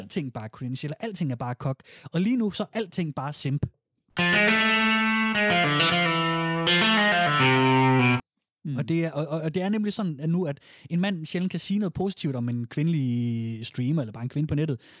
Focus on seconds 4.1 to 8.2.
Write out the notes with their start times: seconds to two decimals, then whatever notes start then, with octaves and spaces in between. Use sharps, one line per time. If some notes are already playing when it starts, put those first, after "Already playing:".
4.19 F3
4.32 G#3
4.47 A3
5.35 G#3
5.50 F3
5.64 D3
5.79 E3
5.92 F3
6.05 E3
6.67 F3
6.81 A3
6.97 G#3
7.12 F3
7.26 D3
7.40 C3
7.99 B2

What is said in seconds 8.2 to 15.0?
Mm. Og, det er, og, og det er nemlig sådan at nu, at en mand sjældent kan sige noget positivt om en kvindelig streamer, eller bare en kvinde på nettet,